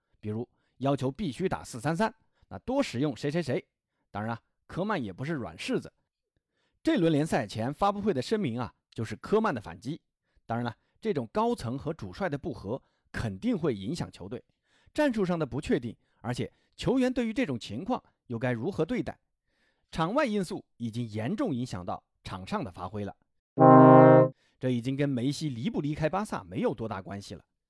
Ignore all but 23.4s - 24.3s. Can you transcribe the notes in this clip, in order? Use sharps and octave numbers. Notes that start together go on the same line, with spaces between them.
C3 D#3 C4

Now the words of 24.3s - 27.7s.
这已经跟梅西离不离开巴萨没有多大关系了。